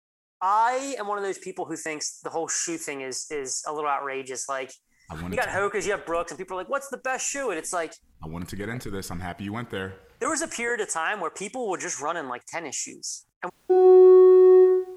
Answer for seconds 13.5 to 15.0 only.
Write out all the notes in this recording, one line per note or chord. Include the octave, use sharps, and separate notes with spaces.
F#4